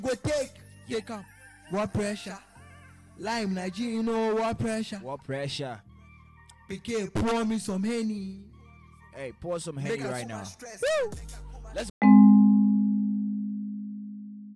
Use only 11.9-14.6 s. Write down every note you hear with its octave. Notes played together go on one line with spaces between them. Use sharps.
G#3 C4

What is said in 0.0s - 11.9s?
go take take am? What pressure? Lime Nigeria, you know what pressure? What pressure? PK pour me some henny. Hey, pour some henny right now. Let's